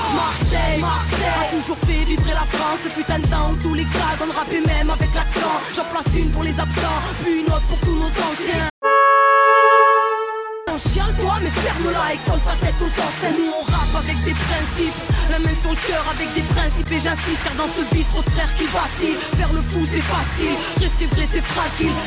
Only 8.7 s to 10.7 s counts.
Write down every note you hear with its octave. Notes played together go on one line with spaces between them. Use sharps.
A4 C#5